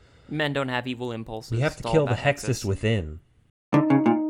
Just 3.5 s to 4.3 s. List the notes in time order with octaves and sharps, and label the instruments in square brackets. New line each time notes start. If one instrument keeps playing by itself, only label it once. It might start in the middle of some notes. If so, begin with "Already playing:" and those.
[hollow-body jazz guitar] D3 [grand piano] D#4
[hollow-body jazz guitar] C#3
[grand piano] D#4
[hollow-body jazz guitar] A#2